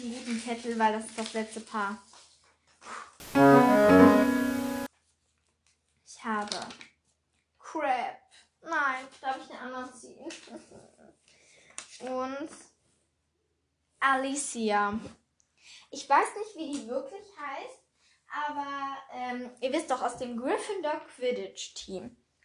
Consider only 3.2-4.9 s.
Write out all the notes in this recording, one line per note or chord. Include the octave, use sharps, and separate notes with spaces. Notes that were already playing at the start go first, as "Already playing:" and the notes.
C#3 C#4
B3
G#3
F#2
C#4
G#3 B3